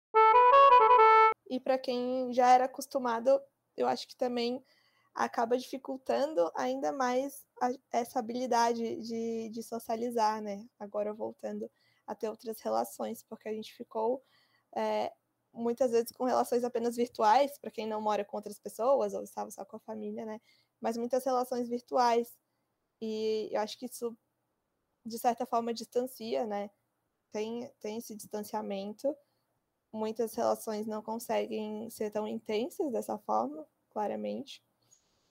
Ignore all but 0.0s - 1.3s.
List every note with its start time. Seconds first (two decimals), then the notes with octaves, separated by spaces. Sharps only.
0.15 A4
0.34 B4
0.52 C#5
0.70 B4
0.80 A4
0.89 B4
0.98 A4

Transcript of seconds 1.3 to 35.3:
E para quem já era acostumado, eu acho que também acaba dificultando ainda mais a, essa habilidade de, de socializar, né? Agora voltando a ter outras relações, porque a gente ficou é, muitas vezes com relações apenas virtuais, para quem não mora com outras pessoas ou estava só com a família, né? Mas muitas relações virtuais. E eu acho que isso, de certa forma, distancia, né? Tem, tem esse distanciamento muitas relações não conseguem ser tão intensas dessa forma, claramente.